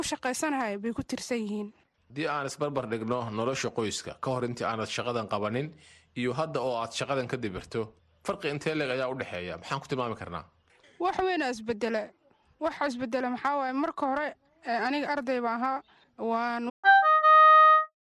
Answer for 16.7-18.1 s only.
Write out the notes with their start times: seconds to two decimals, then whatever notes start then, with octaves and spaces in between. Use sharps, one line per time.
16.85 G5
17.03 D#5
17.23 D#5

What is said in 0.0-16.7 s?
shaqaysanahay bay ku tirsan yihiin haddii aan isbarbar dhigno nolosha qoyska ka hor intii aanad shaqadan qabanin iyo hadda oo aad shaqadan ka dibirto farqi intee leeg ayaa u dhexeeya? Maxaan ku tilmaami karnaa? Wax weyna isbedele waxa isbedele maxaa waaye? Marka hore aniga arday ba ahaa. Waan